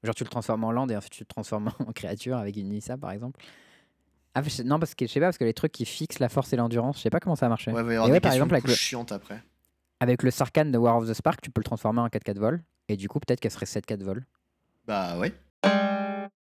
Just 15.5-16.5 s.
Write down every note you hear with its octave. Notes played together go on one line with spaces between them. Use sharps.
G3 G#3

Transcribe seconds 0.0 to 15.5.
Genre, tu le transformes en land et ensuite tu le transformes en créature avec une Nissa par exemple. Ah, non, parce que je sais pas, parce que les trucs qui fixent la force et l'endurance, je sais pas comment ça marche. Ouais, il y avoir des par exemple, avec le, chiante après. avec le Sarkhan de War of the Spark, tu peux le transformer en 4-4 vol. Et du coup, peut-être qu'elle serait 7-4 vol. Bah ouais,